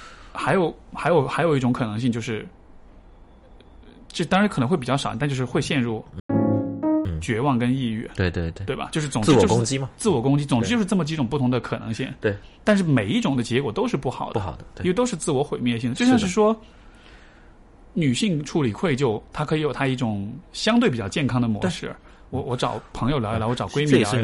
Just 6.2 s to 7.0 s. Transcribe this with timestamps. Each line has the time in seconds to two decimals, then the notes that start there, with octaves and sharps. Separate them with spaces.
6.29 A1 G#2 F3 C#4
6.83 D#4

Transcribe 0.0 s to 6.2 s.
还有还有还有一种可能性就是，这当然可能会比较少，但就是会陷入